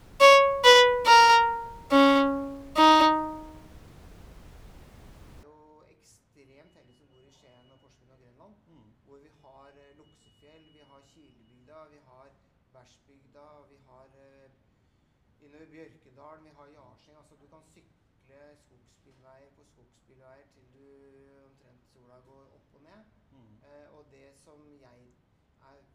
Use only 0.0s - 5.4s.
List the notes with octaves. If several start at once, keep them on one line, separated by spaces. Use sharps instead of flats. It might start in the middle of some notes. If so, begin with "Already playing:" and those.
C#5
B4
A#4
C#4
D#4